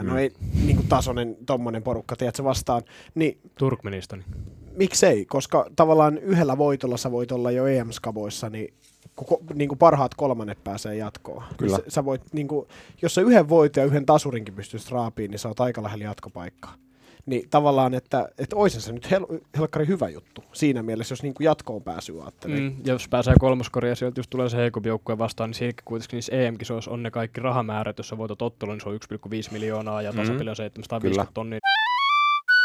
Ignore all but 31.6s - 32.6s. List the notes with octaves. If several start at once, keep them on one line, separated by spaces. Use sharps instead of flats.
G5
A5
B5
C#6
D6
F#6